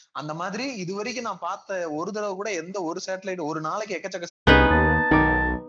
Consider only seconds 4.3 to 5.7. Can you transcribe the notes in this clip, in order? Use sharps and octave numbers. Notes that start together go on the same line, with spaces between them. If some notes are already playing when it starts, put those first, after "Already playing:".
C2 B3 C#4 D#4 G#4 B4
D#2 A5
B1 D#3 D6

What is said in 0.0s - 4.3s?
அந்த மாதிரி இது வரைக்கும் நான் பார்த்த ஒரு தடவை கூட எந்த ஒரு சேட்டலைட் ஒரு நாளைக்கு எக்கச்சக்க